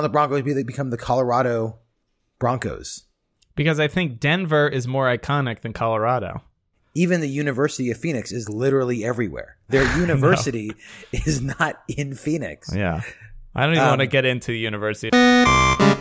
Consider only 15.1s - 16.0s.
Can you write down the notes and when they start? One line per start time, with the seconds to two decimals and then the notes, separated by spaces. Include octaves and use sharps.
15.12 B3 A#6
15.45 C2 C6 D6
15.79 C#3 G3 G#3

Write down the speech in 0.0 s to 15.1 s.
the Broncos be, become the Colorado Broncos? Because I think Denver is more iconic than Colorado. Even the University of Phoenix is literally everywhere. Their university is not in Phoenix. Yeah. I don't even Um, want to get into the University